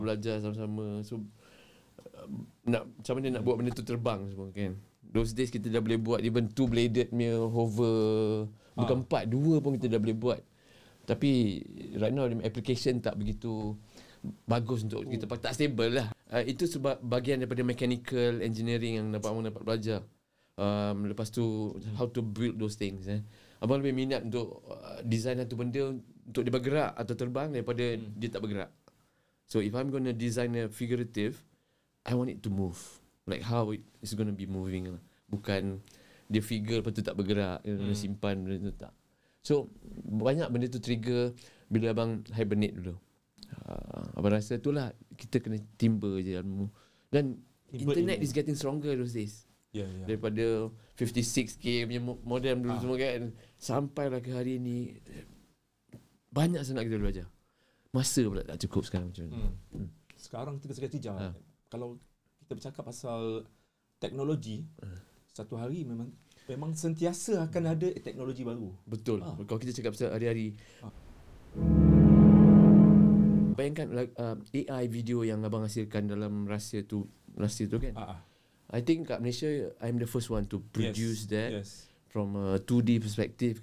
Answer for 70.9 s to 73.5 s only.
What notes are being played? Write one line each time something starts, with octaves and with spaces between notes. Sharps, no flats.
G#1 D2 E3 G#3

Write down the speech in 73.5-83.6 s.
bayangkan uh, AI video yang abang hasilkan dalam rahsia tu, rahsia tu kan. Ah. I think kat Malaysia I'm the first one to produce yes. that Yes. from a 2D perspective.